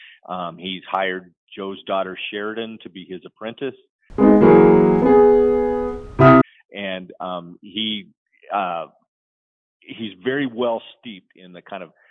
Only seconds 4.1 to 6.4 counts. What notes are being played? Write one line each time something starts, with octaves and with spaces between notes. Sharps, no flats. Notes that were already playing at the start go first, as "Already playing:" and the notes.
G#3 B3 D#4
E3 F#3 A#3 E4 G#4 A#4
B3 G#4
C3 E4 G4 E5 D#6 F6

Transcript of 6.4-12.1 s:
and um, he uh, he's very well steeped in the kind of